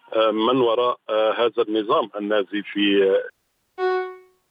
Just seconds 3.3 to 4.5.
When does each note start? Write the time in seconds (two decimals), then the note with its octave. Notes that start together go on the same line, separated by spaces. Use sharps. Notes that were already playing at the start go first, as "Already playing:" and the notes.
3.78 F#4